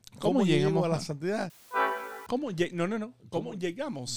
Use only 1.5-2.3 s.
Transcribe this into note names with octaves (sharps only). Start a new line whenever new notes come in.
A3 C#4 G4 B4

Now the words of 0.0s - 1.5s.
¿cómo, ¿Cómo, llegamos a la santidad?